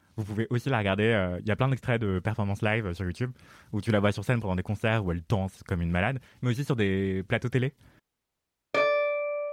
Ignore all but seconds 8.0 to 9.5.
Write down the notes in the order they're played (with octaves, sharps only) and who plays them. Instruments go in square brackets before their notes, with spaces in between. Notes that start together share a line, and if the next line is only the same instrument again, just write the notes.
[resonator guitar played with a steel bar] D5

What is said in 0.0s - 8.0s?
vous pouvez aussi la regarder. euh, Il y a plein d'extraits de performances live euh, sur YouTube où tu la vois sur scène pendant des concerts où elle danse comme une malade, mais aussi sur des plateaux télé